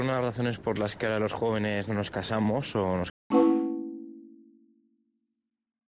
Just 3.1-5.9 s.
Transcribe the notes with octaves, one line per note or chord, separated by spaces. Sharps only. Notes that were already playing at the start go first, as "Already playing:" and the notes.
A3 A#3 C#4 E4 B4 F#5